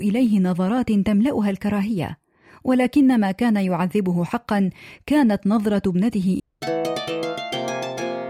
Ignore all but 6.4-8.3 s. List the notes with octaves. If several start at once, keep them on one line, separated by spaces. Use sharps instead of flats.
E3 A3 F#5
D#5
D5
E3 A3 D#5
F5
F5
C3 F3 A#3 G5
G#5
A5
C3 F3 A#3 G#5